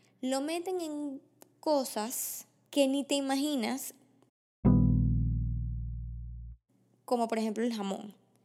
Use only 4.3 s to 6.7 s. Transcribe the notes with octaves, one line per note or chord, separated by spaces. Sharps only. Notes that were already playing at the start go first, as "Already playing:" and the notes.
A#1 D#3 G3 B3